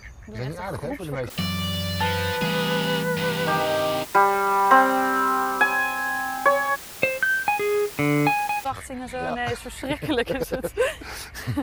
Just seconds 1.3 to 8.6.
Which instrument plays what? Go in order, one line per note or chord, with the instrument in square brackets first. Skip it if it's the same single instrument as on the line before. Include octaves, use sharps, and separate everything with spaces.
[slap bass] F#2 E3 F#3 [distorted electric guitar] D5
[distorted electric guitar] F3 [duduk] B4 [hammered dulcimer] A5
[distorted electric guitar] C3 G#4 [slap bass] E3 G3 A3
[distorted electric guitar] G2 C3
[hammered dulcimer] D#3 G4
[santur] G3
C4
G#5
C#5
[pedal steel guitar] C5
G6
G#5
G#4
D3
G#5
G#5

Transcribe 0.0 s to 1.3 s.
doen niet aardig, hè, voor de meisjes?